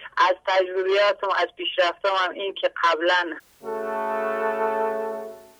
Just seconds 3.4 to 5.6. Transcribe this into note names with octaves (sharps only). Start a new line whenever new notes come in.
C#3 A3 F#4 A4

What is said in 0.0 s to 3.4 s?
از تجربیاتم از پیشرفتم هم این که قبلا